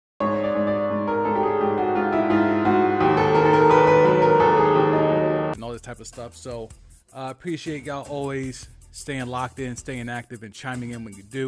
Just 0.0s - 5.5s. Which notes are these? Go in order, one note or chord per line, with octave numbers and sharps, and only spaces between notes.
G#2 C#5
D5
G#2
D5
G#2
A#4
G#2 A4
G4
G#4
G#2 G4
F#4
G#2 F4
E4
G#2 F4
G#2 F#4
D#2 G4
A4
D#3 A#4
A4
A#4
D#2 B4
B4
F#3 B4
A#4
D#2 A4
G#4
D#2 G4
D#4
F#3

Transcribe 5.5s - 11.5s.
and all this type of stuff. So uh, appreciate y'all always staying locked in, staying active, and chiming in when you do.